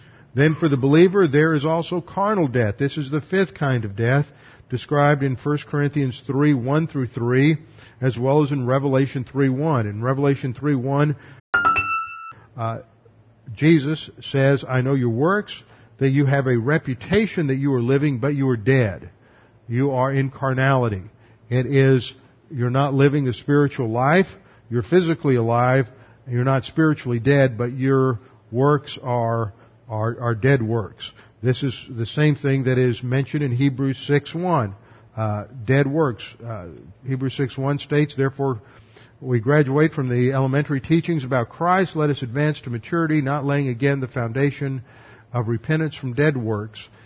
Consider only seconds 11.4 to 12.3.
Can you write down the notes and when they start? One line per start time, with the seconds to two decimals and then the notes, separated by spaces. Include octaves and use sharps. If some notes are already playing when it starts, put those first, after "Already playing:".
11.54 F6
11.65 E6
11.76 E7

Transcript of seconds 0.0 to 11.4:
Then for the believer, there is also carnal death. This is the fifth kind of death described in 1 Corinthians 3, 1 through 3, as well as in Revelation 3, 1. In Revelation 3, 1,